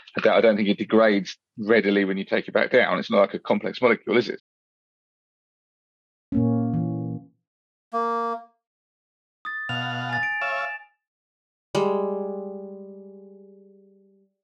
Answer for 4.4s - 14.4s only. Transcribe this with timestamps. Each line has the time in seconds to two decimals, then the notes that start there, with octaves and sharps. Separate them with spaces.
6.32 A#2 A#3 C#4
6.74 E3
7.93 A#3
9.45 D#6 A6
9.69 B2 F5 F#5 F7
10.09 G#5 A6
10.23 D7
10.41 C#5 E5 F5 E7
11.75 G3 G#3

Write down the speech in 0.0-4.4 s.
I don't, I don't think it degrades readily when you take it back down. It's not like a complex molecule, is it?